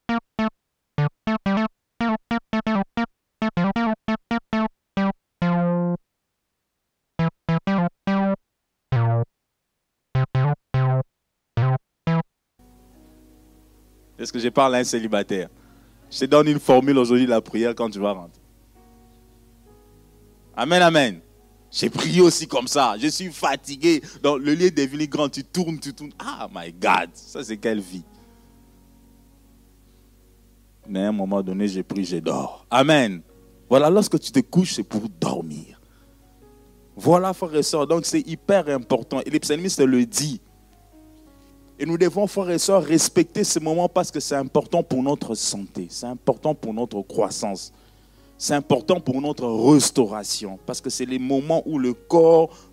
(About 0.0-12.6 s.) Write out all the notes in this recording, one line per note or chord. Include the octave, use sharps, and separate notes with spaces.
A#3
A3
D3
A3
G3
A3
A#3
A3
A#3
A3
A3
G3
A#3
A3
F3
G3
A#3
A3
A3
A#3
A3
G3
F3
E3
E3
G3
F3
G3
C3
A#2
C3
C3
D3
C3
A#2
C3
E3